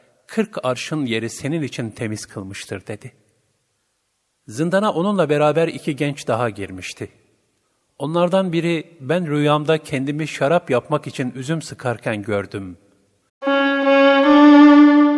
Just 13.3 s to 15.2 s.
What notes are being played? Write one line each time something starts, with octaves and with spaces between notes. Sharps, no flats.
C#4
C#4
D4